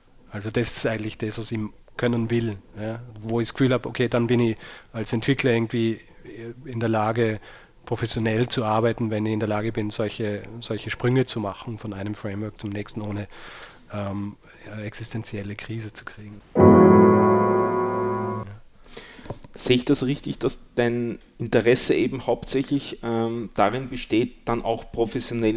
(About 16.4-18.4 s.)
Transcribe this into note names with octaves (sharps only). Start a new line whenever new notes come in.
A2 F3 F#3 G#3 B3